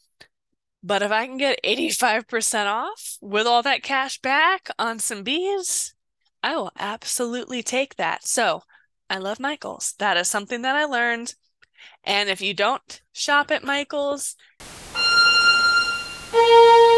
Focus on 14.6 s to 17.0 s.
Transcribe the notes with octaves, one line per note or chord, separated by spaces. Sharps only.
F6
A#4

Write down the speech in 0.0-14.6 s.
But if I can get 85% off with all that cash back on some bees, I will absolutely take that. So I love Michaels. That is something that I learned. And if you don't shop at Michaels,